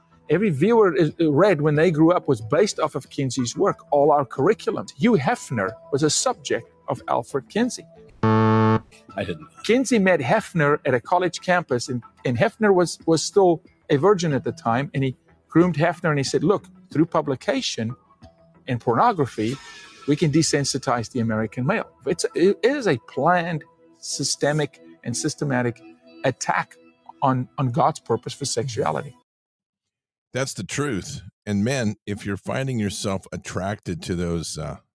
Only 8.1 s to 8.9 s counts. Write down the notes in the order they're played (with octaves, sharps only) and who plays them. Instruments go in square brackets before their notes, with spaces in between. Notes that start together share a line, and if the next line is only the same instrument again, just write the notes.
[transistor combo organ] A2